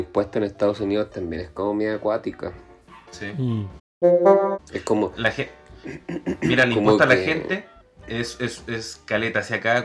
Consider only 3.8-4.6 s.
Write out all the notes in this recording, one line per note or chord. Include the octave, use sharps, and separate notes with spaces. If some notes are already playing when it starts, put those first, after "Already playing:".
F3
G3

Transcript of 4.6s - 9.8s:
Es como, La ge- Mira, el Como impuesto a la que- gente es, es, es caleta. Hacia acá,